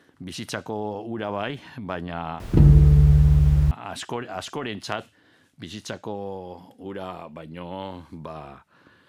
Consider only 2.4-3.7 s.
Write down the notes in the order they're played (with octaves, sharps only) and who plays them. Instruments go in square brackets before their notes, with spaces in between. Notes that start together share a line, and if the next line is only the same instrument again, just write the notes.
[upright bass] A1 D2